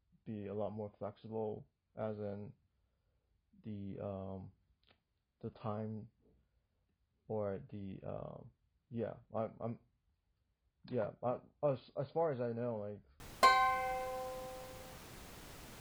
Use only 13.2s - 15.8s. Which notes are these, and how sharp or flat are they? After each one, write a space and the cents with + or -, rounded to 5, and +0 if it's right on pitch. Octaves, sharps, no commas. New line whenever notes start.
C5 -25 G5 -35 C6 +0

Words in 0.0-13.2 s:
be a lot more flexible, as in the um, the time or the um, yeah, I, I'm yeah, I, as as far as I know, like